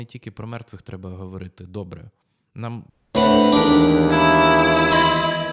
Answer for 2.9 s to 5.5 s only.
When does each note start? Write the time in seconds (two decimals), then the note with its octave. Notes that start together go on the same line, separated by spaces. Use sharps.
3.15 A2 A3 C4 D4 B4 F#5
3.52 D#2 E3 G#3 B3 D4 A#4
4.10 E4
4.92 D#5 B5 C6